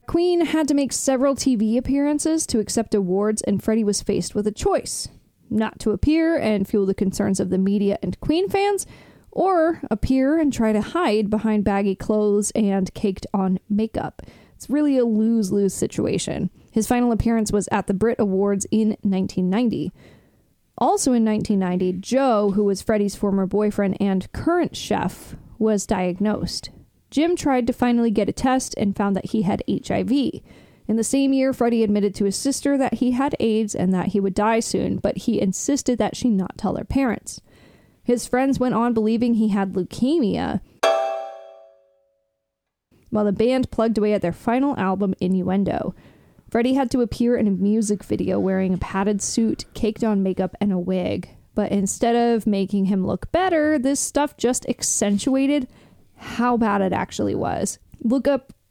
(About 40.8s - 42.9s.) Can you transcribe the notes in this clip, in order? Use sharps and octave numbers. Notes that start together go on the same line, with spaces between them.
G4 C#5 D5 E5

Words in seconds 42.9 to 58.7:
while the band plugged away at their final album, Innuendo. Freddie had to appear in a music video wearing a padded suit, caked on makeup, and a wig. But instead of making him look better, this stuff just accentuated how bad it actually was. Look up